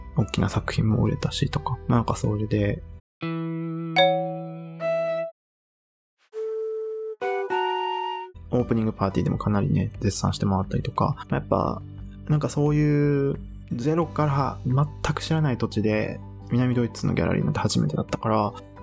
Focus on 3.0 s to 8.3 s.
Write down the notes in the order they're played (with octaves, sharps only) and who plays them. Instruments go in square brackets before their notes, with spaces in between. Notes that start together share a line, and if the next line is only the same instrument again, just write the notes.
[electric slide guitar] E3
[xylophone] C#5 F#5
[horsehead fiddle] E5
[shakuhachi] A4
[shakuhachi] G4 [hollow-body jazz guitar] B4 [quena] F#5
[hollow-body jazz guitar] F#4 [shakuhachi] A5 [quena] A#5